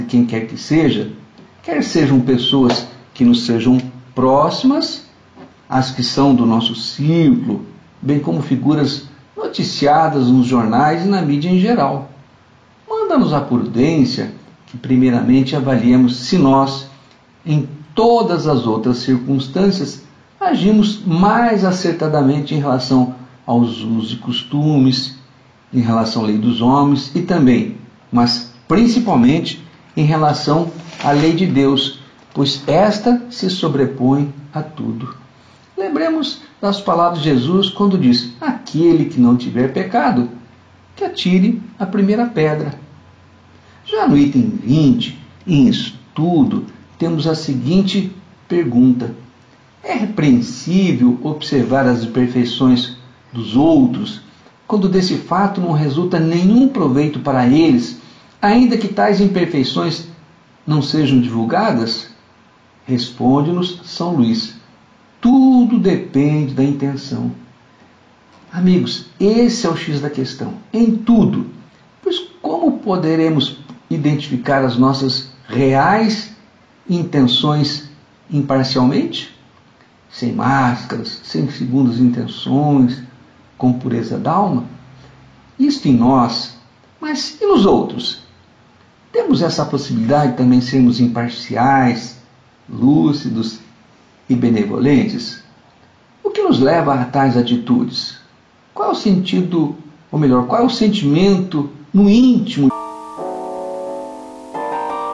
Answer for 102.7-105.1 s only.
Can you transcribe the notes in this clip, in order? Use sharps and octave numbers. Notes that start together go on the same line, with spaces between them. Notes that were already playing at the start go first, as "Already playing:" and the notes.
Already playing: A3 D#4 A#5 D6
F#3 A3 C4 D#4
A3 C4 D#4
G3 A#3 D#4 A5 C6
G5 A#5
A#5 D6